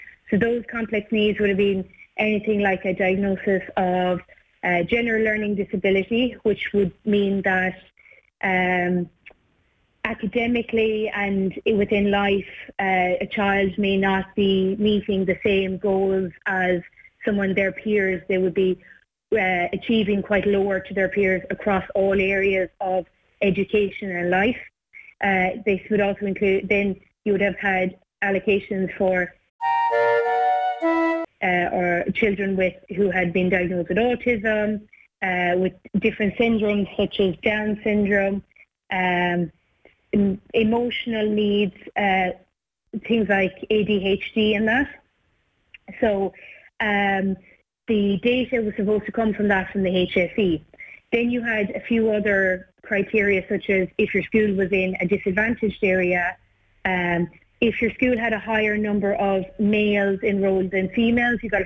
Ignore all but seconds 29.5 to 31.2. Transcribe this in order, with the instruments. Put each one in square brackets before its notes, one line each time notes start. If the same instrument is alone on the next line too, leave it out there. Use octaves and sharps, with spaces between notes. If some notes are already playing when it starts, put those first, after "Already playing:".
[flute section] G5 A#5
A#4 D5 F5
F#5
E4 E5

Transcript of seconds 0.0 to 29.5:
So those complex needs would have been anything like a diagnosis of uh, general learning disability, which would mean that um, academically and within life, uh, a child may not be meeting the same goals as someone their peers. They would be uh, achieving quite lower to their peers across all areas of education and life. Uh, this would also include then you would have had allocations for